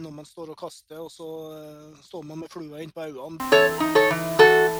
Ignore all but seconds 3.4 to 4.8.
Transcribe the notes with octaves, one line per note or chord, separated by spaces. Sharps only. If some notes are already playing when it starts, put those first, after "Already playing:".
Already playing: C4
E3 A4 C#5
D#4
A4 C#5
E3
E3 F#4 A4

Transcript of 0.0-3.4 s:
når man står og kaster, og så eh, står man med flua inn på øynene.